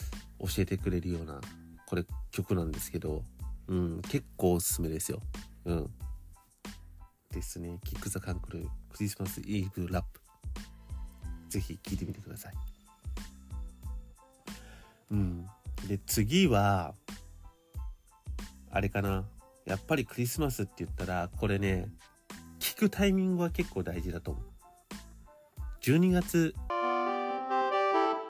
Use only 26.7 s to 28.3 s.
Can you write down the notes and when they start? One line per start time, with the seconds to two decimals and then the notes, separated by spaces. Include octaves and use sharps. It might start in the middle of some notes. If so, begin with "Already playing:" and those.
Already playing: F4 D5
26.83 B3
27.06 G4
27.28 C4
27.49 G4 C5
27.71 G4 D5
27.93 E4 A4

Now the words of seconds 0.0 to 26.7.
教えてくれるような、これ曲なんですけど、うん、結構おすすめですよ。うん。ですね。キック・ザ・カンクルクリスマス・イーブ・ラップ。ぜひ聴いてみてください。うん。で、次は、あれかな。やっぱりクリスマスって言ったら、これね、聞くタイミングは結構大事だと思う。12月